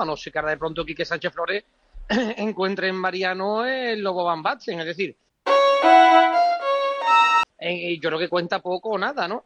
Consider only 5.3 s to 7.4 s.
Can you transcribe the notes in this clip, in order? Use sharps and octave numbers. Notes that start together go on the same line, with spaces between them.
C#5
E4 F#5
F5
C#5
A#5 E6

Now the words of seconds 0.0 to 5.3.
A no ser que ahora de pronto Quique Sánchez Flores encuentre en Mariano el Lobo Van Basten, es decir,